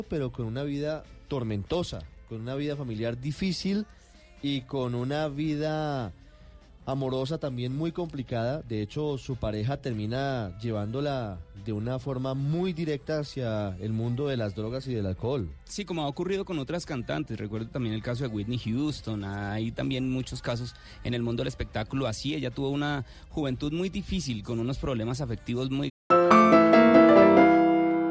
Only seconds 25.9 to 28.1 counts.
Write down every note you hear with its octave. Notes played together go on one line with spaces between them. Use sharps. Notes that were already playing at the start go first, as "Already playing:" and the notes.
F3 E6
A3 D6
E3 E5
A#3 E5
E3 E5
D5
G3 E5
D5
E3 F5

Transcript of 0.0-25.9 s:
pero con una vida tormentosa, con una vida familiar difícil y con una vida amorosa también muy complicada. De hecho, su pareja termina llevándola de una forma muy directa hacia el mundo de las drogas y del alcohol. Sí, como ha ocurrido con otras cantantes. Recuerdo también el caso de Whitney Houston. Hay también muchos casos en el mundo del espectáculo así. Ella tuvo una juventud muy difícil, con unos problemas afectivos muy